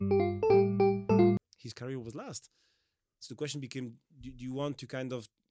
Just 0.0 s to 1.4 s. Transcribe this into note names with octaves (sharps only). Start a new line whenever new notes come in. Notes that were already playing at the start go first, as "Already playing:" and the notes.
Already playing: G2 G3
G4
F4
A4
A2 G3 G4
G4
A2 G3 A4
F4